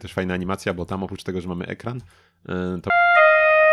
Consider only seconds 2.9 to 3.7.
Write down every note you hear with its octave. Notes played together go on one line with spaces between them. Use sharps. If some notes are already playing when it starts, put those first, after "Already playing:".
Already playing: F5
D#5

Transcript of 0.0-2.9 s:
też fajna animacja, bo tam oprócz tego, że mamy ekran, e, to